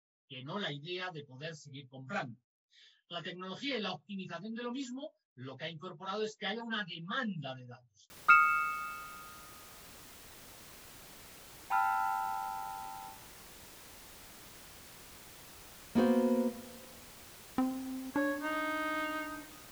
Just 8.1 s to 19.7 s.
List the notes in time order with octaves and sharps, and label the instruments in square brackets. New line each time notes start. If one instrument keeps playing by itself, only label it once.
[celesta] D#6 F6 C#7 E7
[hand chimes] G5 A5 B5 E6 F6
[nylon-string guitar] A#3 B3 F#4 C5
[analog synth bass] C4
[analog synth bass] D4 [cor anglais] C#5
[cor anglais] D#4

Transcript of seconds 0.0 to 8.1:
que no la idea de poder seguir comprando. La tecnología y la optimización de lo mismo lo que ha incorporado es que haya una demanda de datos.